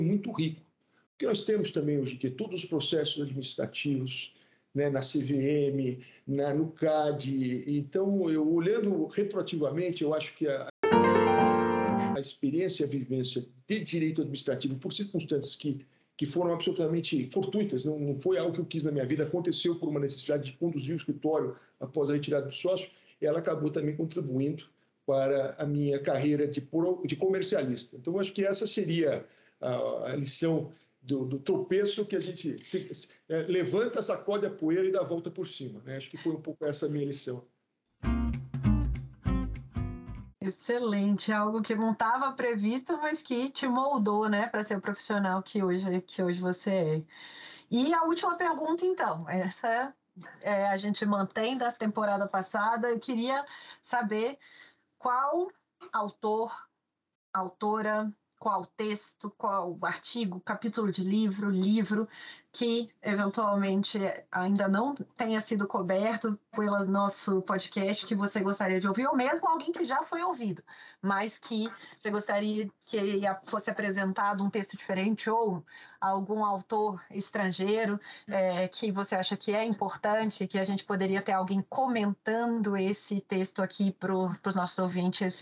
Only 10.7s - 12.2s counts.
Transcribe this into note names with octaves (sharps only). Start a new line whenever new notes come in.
A4
G2 F3 A#3 A#4
C5
A4
G5
G2 F3 A#3 G5
A2 G3 A#3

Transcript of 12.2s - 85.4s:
a experiência a vivência de direito administrativo, por circunstâncias que, que foram absolutamente fortuitas, não, não foi algo que eu quis na minha vida, aconteceu por uma necessidade de conduzir o escritório após a retirada do sócio, ela acabou também contribuindo para a minha carreira de, de comercialista. Então, acho que essa seria a, a lição do, do, tropeço que a gente se, se, é, levanta, sacode a poeira e dá a volta por cima. Né? Acho que foi um pouco essa a minha lição. Excelente, algo que não estava previsto, mas que te moldou, né, para ser o profissional que hoje, que hoje você é. E a última pergunta, então, essa é, a gente mantém da temporada passada. Eu queria saber qual autor, autora, qual texto, qual artigo, capítulo de livro, livro que eventualmente ainda não tenha sido coberto pelo nosso podcast que você gostaria de ouvir, ou mesmo alguém que já foi ouvido, mas que você gostaria que fosse apresentado um texto diferente ou algum autor estrangeiro é, que você acha que é importante, que a gente poderia ter alguém comentando esse texto aqui para os nossos ouvintes